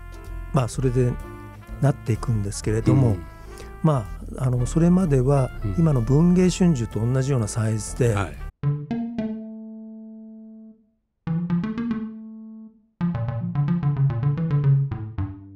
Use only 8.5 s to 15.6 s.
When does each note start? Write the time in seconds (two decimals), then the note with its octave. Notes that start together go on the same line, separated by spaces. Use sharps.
8.63 D3
8.91 A#3
9.18 A3
11.27 E3
11.36 F3
11.50 F3
11.63 A3
11.78 A#3
11.91 A3
13.01 F3
13.14 A#2
13.28 A#2
13.41 F3
13.55 D3
13.68 F3
13.83 D3
13.96 C#3
14.10 A#2
14.23 D3
14.37 E3
14.50 D3
14.64 C#3
14.91 A2
15.18 G2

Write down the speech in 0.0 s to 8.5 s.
まあそれでなっていくんですけれども、まああのそれまでは今の文藝春秋と同じようなサイズで、はい。